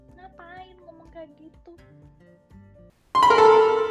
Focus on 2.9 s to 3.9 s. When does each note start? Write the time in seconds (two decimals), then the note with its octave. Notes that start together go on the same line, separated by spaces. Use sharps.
3.15 C6
3.23 B5
3.30 A#4
3.38 A4